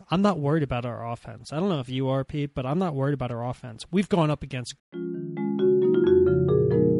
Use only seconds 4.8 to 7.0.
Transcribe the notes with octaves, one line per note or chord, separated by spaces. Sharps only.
F3 G#3 C#4 F4
D#3
G#3 C#4 F4
C#3 F#4
F#3 A#3 D#4 F#4
F4
F2 F#4
C#3 F3
A#2 G#4
F3 G#3 B3 D#4 A#4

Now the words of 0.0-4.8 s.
I'm not worried about our offense. I don't know if you are, Pete, but I'm not worried about our offense. We've gone up against